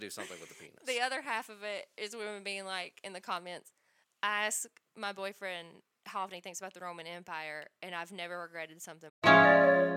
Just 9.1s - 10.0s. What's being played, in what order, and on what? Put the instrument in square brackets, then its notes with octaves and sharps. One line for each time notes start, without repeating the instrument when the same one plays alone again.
[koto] F3 G#3 C#4 F4 [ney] E5
[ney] D5
C#5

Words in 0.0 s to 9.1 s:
to do something with the penis. the other half of it is women being like in the comments. I ask my boyfriend how often he thinks about the Roman Empire, and I've never regretted something